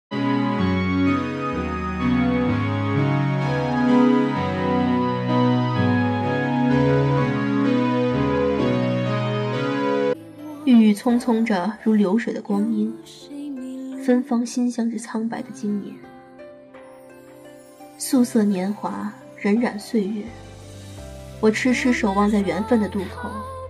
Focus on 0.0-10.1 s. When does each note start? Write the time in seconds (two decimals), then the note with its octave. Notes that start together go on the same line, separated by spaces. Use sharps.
0.11 B2 G#3 C#4 B5
0.58 F#2 F#3 C#4 C#6
1.05 C#3 B3 D#4 D#6
1.52 D#2 D#3 F#3
1.99 D#2 C#3 F#3 B3 C#6
2.46 G#2 D#3 G#3 C#4
2.93 C#3 F#3 D#4
3.40 D#2 C#3 B3 D#4 G#5
3.87 C#3 G#3 B3 D#4 B5
4.34 F#2 D#3 F#3 B3 B5
4.81 B2 F#3 B3
5.28 B2 B3 D#4 B5
5.75 G#2 F#3 B3 G#5
6.22 C#3 B3 D#4 G#5
6.69 D#2 C#3 G#3 D#4 B4
7.17 B2 G#3 C#4 C#5
7.63 B2 B3 D#4 B4
8.11 D#2 C#3 G#3
8.58 B2 F#3 D#4 C#5
9.05 B2 G#3 D#4 D#5
9.52 C#3 G#3 C#4 B4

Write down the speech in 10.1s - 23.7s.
郁郁葱葱着，如流水的光阴，芬芳馨香着苍白的经年。素色年华，荏苒岁月，我痴痴守望在缘分的渡口，